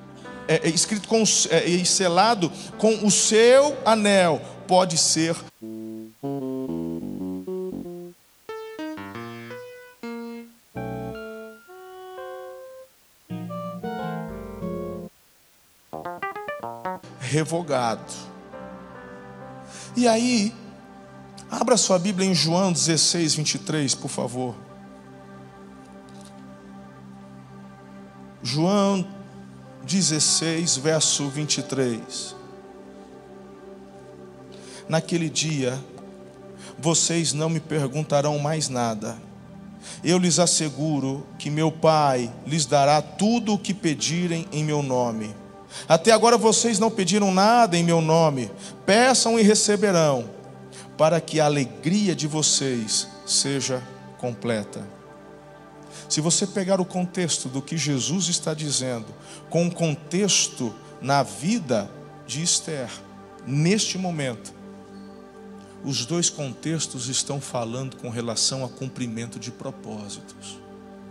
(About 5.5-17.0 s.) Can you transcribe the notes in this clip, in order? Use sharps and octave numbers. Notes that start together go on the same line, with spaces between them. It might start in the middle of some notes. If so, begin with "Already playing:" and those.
A2
C#3
C3
E2
G1
F#2
F#3
F#1
F3
A4
D#4
G2
A#2
B4
A#3
B1 A3 C#4 G5
F6
F#4
C5
A#2 F3 F#3 D#4
D5
A3 A#4 F#5
E3 A3 C5 G#5
G1 F#2 G3
F3 G#3 C#5
D#2
F3
G4
G#4
D5
A#2
F#3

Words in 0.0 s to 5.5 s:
é, é escrito com é, e selado com o seu anel pode ser